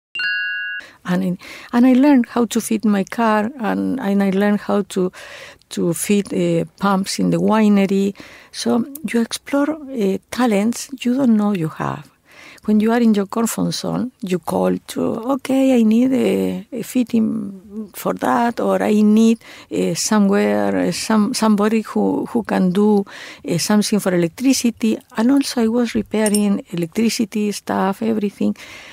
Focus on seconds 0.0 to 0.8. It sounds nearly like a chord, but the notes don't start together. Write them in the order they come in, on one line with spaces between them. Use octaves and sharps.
F7 F#6 G#6